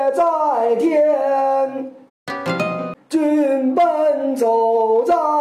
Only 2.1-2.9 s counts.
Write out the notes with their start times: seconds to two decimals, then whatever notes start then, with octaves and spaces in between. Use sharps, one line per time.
2.28 B3 C#4 G4
2.46 C3 E3 F3 G3 C4 F5
2.60 B1 D#5
2.78 B3 C4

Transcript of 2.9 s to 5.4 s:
君奔走在